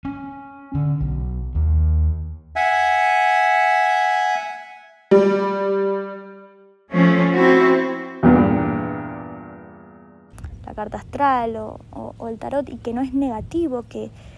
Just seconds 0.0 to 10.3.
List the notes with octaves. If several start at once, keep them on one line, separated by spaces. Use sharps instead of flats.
C#4
D3
B1
D#2
E5 F#5 G#5
G3
F3 A3 C#4
C4 E4 F#4
E2 G2 A#2 B3 D4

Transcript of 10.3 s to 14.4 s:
la carta astral o, el tarot y que no es negativo, que